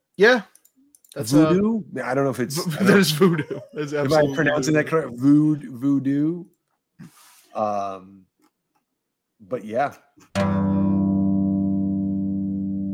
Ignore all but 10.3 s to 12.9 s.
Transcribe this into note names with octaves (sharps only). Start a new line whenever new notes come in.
E2 G2